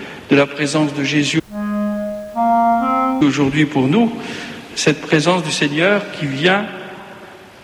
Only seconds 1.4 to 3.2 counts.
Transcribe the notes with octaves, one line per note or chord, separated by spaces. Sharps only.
G#3
A#3
C4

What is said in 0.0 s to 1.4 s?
de la présence de Jésus